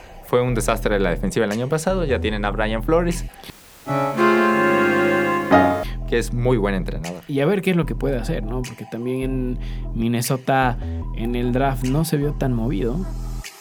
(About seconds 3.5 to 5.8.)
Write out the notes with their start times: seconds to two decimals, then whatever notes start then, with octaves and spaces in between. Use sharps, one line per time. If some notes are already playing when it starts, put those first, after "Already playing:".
3.87 C#3 C#4 D4 E5
4.17 A3 F4 G4 G#4 C5 C#5
4.53 G#2 D#3 C#4
5.51 F#2 D#5 F5